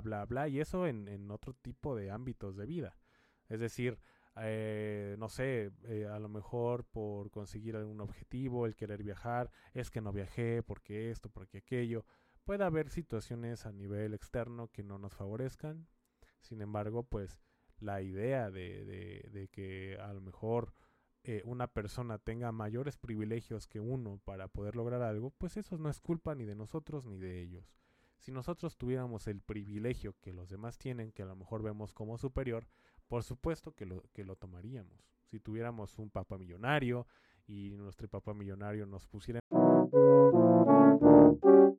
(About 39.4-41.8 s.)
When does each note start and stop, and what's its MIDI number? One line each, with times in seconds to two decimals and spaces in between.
39.53 39.82 47
39.53 39.82 51
39.53 39.82 52
39.53 39.82 54
39.53 39.82 63
39.53 39.82 64
39.93 40.26 49
39.93 40.26 71
40.32 40.62 46
40.32 40.62 52
40.32 40.62 53
40.66 40.92 46
40.66 40.92 50
40.66 40.92 57
40.66 40.92 61
41.01 41.28 38
41.01 41.28 46
41.01 41.28 51
41.01 41.28 62
41.44 41.66 55
41.44 41.66 61
41.44 41.66 66
41.44 41.66 67